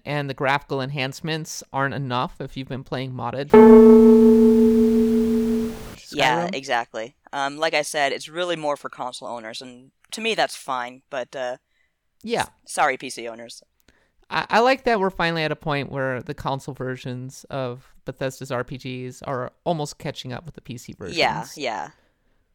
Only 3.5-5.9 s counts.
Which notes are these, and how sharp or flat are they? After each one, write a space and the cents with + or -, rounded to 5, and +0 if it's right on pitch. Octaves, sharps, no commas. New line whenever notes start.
A#3 +0 A4 -15